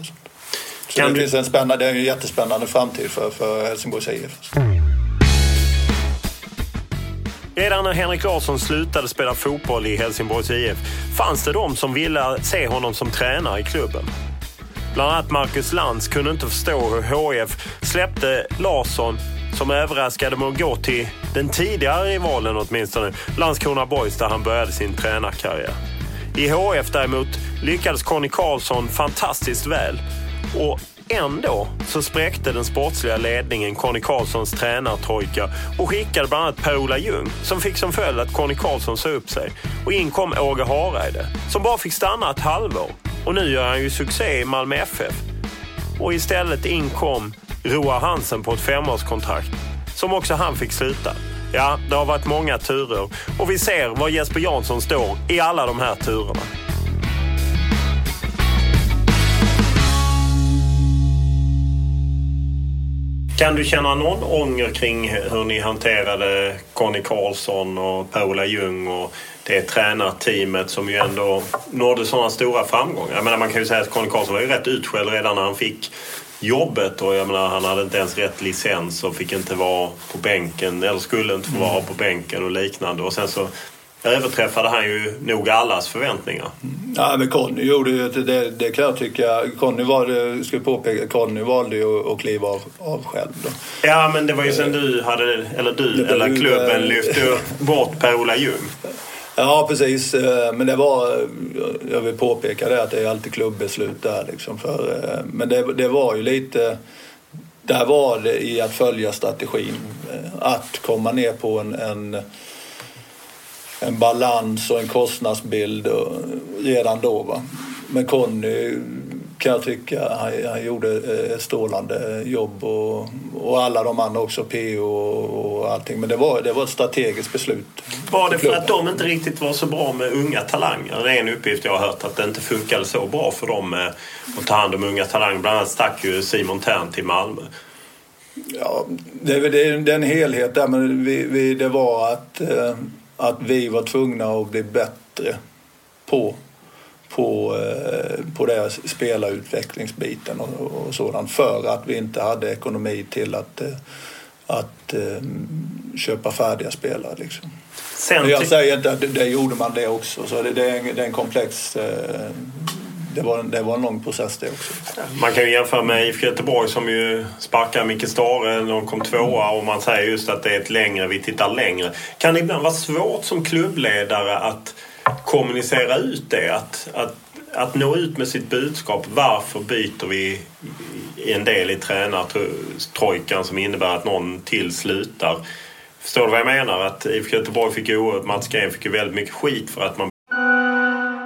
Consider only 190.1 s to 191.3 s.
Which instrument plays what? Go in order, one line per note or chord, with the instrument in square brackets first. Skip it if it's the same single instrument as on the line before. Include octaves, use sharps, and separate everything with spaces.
[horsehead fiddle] B3 C4 [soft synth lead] F#6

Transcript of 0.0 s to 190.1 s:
Så kan det, du... finns en spännande, det är en jättespännande framtid för, för Helsingborgs IF. Redan när Henrik Larsson slutade spela fotboll i Helsingborgs IF fanns det de som ville se honom som tränare i klubben. Bland annat Marcus Lantz kunde inte förstå hur HF släppte Larsson som överraskade med att gå till den tidigare rivalen åtminstone, Landskrona Boys där han började sin tränarkarriär. I HF däremot lyckades Conny Karlsson fantastiskt väl och Ändå så spräckte den sportsliga ledningen Conny Carlssons tränartrojka och skickade bland annat Per-Ola Ljung som fick som följd att Conny Carlsson sa upp sig. Och in kom Åge Hareide som bara fick stanna ett halvår. Och nu gör han ju succé i Malmö FF. Och istället in kom Roar Hansen på ett femårskontrakt som också han fick sluta. Ja, det har varit många turer och vi ser var Jesper Jansson står i alla de här turerna. Kan du känna någon ånger kring hur ni hanterade Conny Karlsson och Per-Ola Ljung och det tränarteamet som ju ändå nådde sådana stora framgångar? Jag menar, man kan ju säga att Conny Karlsson var ju rätt utskälld redan när han fick jobbet och jag menar, han hade inte ens rätt licens och fick inte vara på bänken eller skulle inte få vara på bänken och liknande. Och sen så överträffade han ju nog allas förväntningar. Ja, men Conny gjorde ju det, det kan jag tycka. Conny valde, ska påpeka, Conny valde ju att kliva av, av själv. Då. Ja, men det var ju sen du hade, eller du, eller klubben lyfte bort Per-Ola Ljung. Ja, precis. Eh, men det var, jag vill påpeka det, att det är alltid klubbeslut där. Liksom för, eh, men det, det var ju lite, där var det i att följa strategin. Eh, att komma ner på en, en en balans och en kostnadsbild redan då. Va? Men Conny kan jag tycka, han, han gjorde ett strålande jobb och, och alla de andra också, PO och, och allting. Men det var, det var ett strategiskt beslut. Var det för att de inte riktigt var så bra med unga talanger? Det är en uppgift jag har hört att det inte funkade så bra för dem med att ta hand om unga talanger. Bland annat stack ju Simon Tern till Malmö. Ja, det, det, det är en helhet där men vi, vi, det var att eh, att vi var tvungna att bli bättre på, på, eh, på det spelarutvecklingsbiten och, och sådant för att vi inte hade ekonomi till att eh, att eh, köpa färdiga spelare. Liksom. Jag säger inte att det, det gjorde man det också. Så det, det, är, en, det är en komplex... Eh, det, var, en- det var en lång process det också. Man kan ju jämföra med IFK Göteborg som ju sparkar Micke Stare när de kom tvåa och man säger just att det är ett längre, vi tittar längre. Kan det ibland vara svårt som klubbledare att kommunicera ut det? Att, att, att nå ut med sitt budskap. Varför byter vi en del i tränartrojkan som innebär att någon till slutar? Förstår du vad jag menar? Att IFK Göteborg fick ju, Mats Green fick ju väldigt mycket skit för att man